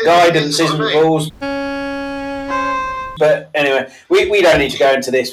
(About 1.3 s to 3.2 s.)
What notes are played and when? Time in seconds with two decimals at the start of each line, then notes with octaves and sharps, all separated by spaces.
1.42 C#4
2.49 C5